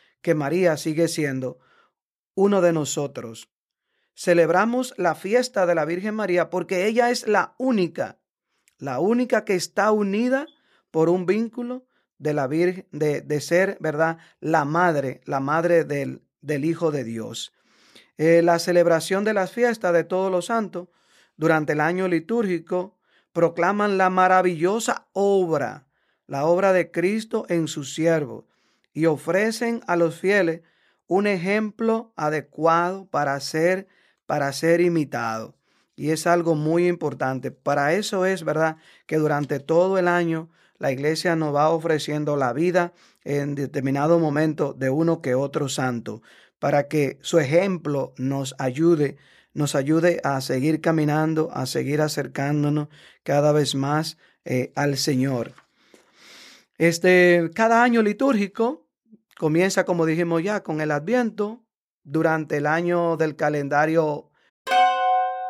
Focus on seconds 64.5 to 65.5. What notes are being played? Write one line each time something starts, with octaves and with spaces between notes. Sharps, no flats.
C5 F#5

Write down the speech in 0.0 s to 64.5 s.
que María sigue siendo uno de nosotros. Celebramos la fiesta de la Virgen María porque ella es la única, la única que está unida por un vínculo de la Virgen, de, de ser, ¿verdad? La madre, la madre del, del Hijo de Dios. Eh, la celebración de las fiestas de todos los santos durante el año litúrgico proclaman la maravillosa obra la obra de Cristo en sus siervos y ofrecen a los fieles un ejemplo adecuado para ser para ser imitado. Y es algo muy importante. Para eso es verdad que durante todo el año la iglesia nos va ofreciendo la vida en determinado momento de uno que otro santo, para que su ejemplo nos ayude, nos ayude a seguir caminando, a seguir acercándonos cada vez más eh, al Señor. Este, cada año litúrgico comienza, como dijimos ya, con el Adviento, durante el año del calendario